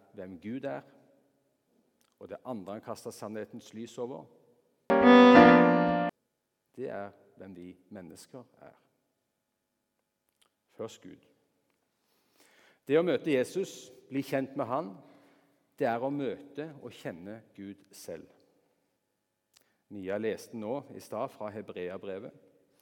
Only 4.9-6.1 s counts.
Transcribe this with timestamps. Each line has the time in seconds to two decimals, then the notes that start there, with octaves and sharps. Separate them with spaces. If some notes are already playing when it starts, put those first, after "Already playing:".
Already playing: G3 A#3 C#4
5.04 B3
5.35 F3 A#3 D4 F4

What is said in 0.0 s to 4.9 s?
hvem Gud er. Og det andre han kaster sannhetens lys over,